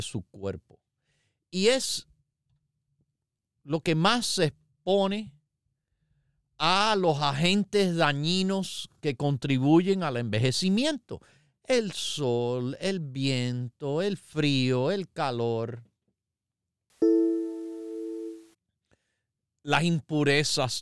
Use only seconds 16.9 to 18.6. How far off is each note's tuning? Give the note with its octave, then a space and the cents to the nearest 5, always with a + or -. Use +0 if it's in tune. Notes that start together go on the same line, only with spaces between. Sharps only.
E4 +10 A4 +15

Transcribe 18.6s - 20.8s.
las impurezas